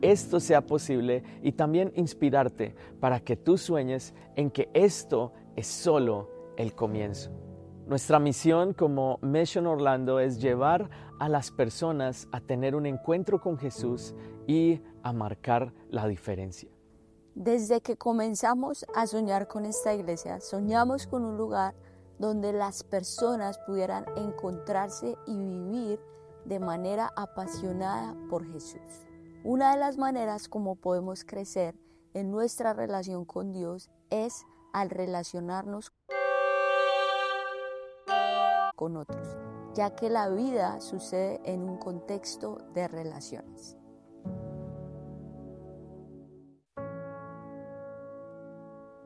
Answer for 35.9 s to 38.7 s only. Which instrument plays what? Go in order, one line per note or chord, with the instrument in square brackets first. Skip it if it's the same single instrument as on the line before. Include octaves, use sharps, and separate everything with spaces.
[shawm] G4 [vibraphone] C5 [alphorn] C#5
[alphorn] G#3 [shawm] G4 [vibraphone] F5 G5 D6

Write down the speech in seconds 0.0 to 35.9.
esto sea posible y también inspirarte para que tú sueñes en que esto es solo el comienzo. Nuestra misión como Mission Orlando es llevar a las personas a tener un encuentro con Jesús y a marcar la diferencia. Desde que comenzamos a soñar con esta iglesia, soñamos con un lugar donde las personas pudieran encontrarse y vivir de manera apasionada por Jesús. Una de las maneras como podemos crecer en nuestra relación con Dios es al relacionarnos